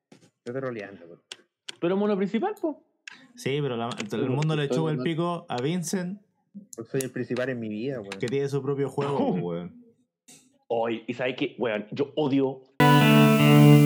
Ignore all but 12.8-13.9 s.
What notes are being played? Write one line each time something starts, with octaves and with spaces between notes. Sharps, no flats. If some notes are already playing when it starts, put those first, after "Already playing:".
Already playing: D3 B3 B4
A3
D3